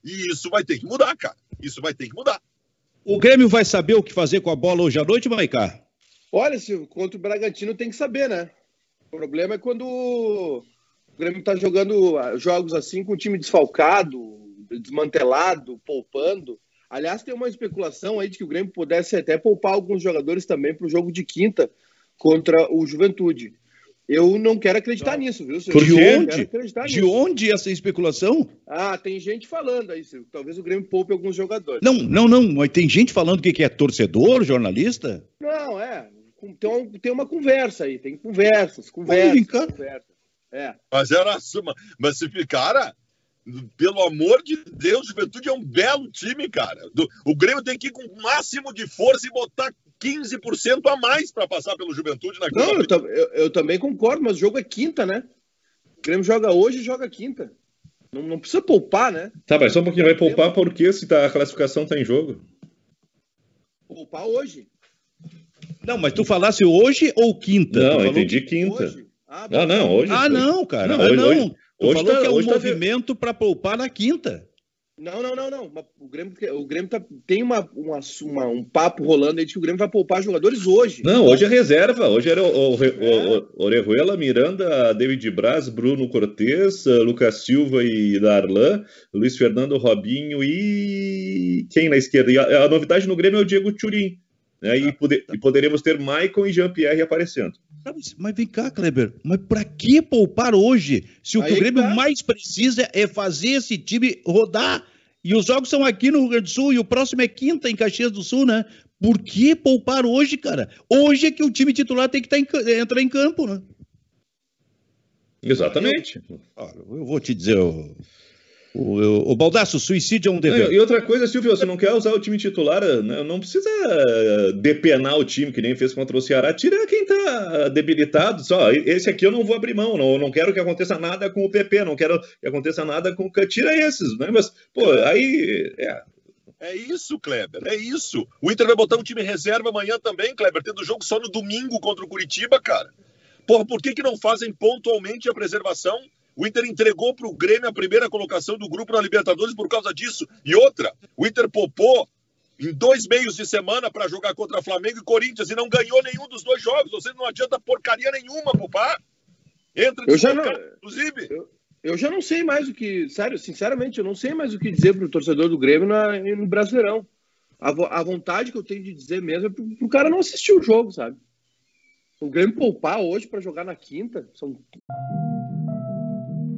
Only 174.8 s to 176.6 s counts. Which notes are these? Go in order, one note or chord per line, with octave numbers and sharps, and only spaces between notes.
C3 F5
D#3 G3 A#3
C3
D#3 G3 A#3
C3 E5
D#3 G3 A#3
C3
D#3 G3 A#3